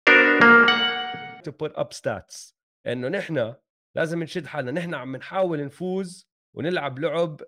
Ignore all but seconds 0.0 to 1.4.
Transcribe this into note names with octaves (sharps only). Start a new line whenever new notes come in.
B3 D4 F#4 A#4 C5
A#3
F#5